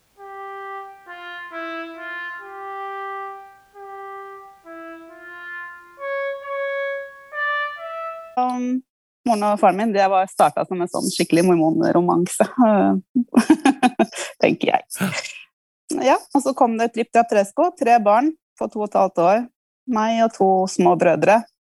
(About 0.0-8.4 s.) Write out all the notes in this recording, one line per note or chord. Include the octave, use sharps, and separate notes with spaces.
G4
F4
E4
F4
G4
G4
E4
F4
C#5
C#5
D5
E5